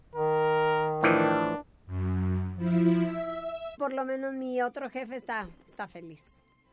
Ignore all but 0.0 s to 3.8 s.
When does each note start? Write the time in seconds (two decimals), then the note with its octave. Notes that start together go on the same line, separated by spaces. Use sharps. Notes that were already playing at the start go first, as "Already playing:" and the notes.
0.15 D#3 A#4
1.03 A2 E3 F3 D4
1.87 F#2
2.56 F3 E4
3.04 E5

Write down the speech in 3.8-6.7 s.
Por lo menos mi otro jefe está, está feliz.